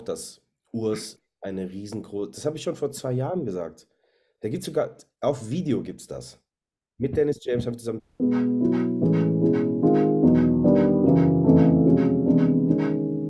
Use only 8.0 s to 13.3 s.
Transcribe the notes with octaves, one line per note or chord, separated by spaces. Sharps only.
B2 G#3 B3
B2 F#3 B3 E4
A2 E3 G#3 C#4
B2 G#3 C#4 E4 G#4
D#3 G#3 C4 F4
E2 B2 F#3 B3 D#4
D#3 G3 B3 D4
F#2 C#3 E3
F2 C#3 E3 A3
C3 F3 G#3 C#4 F#4
C3 E3 G#3 B3 D4
D#3 G#3 C#4